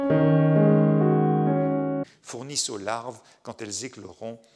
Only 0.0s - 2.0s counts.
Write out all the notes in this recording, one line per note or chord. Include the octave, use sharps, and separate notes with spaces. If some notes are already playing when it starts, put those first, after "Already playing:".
Already playing: C#4
D#3
G#3
F#4
C#4